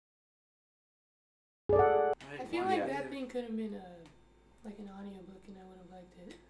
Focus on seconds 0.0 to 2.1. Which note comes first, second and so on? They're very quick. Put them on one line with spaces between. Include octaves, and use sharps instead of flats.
G#4 D5 A4 F#5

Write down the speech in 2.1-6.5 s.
I feel like it. that thing could have been a like an audiobook and I would have liked it.